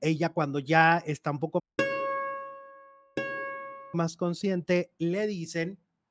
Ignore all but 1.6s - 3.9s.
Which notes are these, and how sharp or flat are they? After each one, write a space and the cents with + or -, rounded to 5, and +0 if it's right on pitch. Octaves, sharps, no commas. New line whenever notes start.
C#5 -15
C#5 -15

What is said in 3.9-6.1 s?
más consciente, le dicen